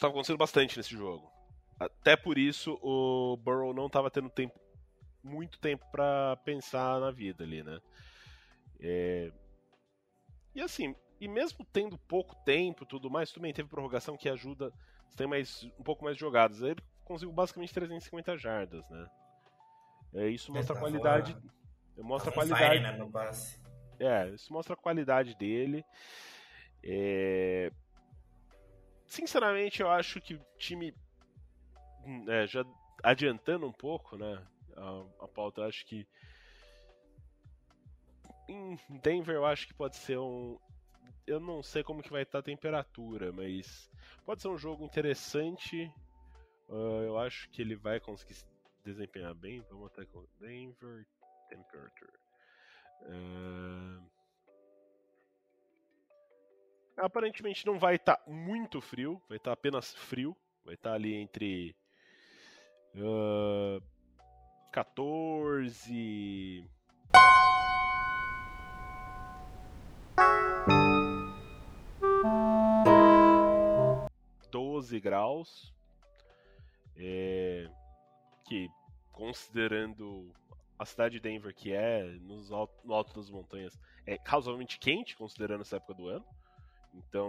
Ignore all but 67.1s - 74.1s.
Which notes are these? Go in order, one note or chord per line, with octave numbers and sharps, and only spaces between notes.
F#5 C6
F#4 G#4 C#5 E5
G2 D3 A4 D#6
G4
A3
G#3 E4 A#4 D#5
C3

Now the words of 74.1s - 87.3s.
12 graus. É, que considerando a cidade de Denver, que é nos alto, no alto das montanhas, é razoavelmente quente, considerando essa época do ano. Então